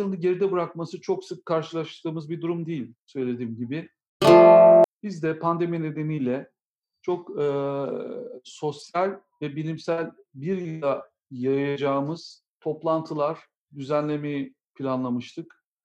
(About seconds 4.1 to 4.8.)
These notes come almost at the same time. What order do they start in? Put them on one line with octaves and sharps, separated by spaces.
G3 A3 F3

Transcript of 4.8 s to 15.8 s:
Biz de pandemi nedeniyle çok e, sosyal ve bilimsel bir yıla yayacağımız toplantılar, düzenlemeyi planlamıştık.